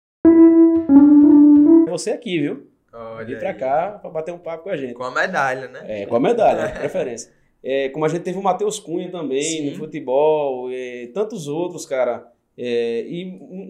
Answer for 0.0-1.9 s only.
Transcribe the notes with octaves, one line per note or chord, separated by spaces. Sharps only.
E4
C#4
D4
E4
D4
E4